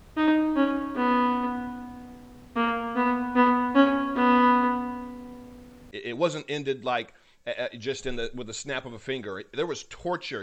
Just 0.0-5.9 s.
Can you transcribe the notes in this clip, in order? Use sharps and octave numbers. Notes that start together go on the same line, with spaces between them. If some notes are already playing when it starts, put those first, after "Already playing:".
D#4
C#4
B3
A#3
B3
B3
C#4
B3